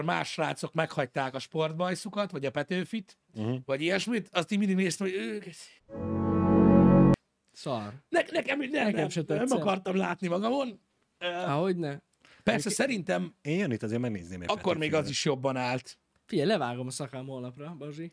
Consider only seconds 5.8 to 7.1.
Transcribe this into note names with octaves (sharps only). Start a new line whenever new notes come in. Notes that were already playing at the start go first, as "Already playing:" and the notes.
F#1 F#2 E3 A3 C#4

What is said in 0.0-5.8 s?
más srácok meghagyták a sportbajszukat, vagy a Petőfit, uh-huh. vagy ilyesmit, azt így mindig néztem, hogy ők...